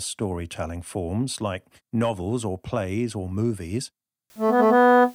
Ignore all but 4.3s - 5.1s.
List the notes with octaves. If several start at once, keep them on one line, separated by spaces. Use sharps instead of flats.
A3
B3
A3
B3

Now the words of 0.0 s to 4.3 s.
storytelling forms like novels or plays or movies